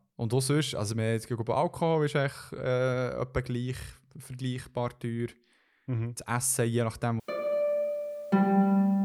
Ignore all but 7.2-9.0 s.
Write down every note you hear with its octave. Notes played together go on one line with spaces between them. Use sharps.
D5
G3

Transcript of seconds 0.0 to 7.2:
Und auch sonst, also wir haben jetzt glaube, Alkohol ist echt äh, etwa gleich, vergleichbar teuer. Mhm. Das Essen, je nachdem,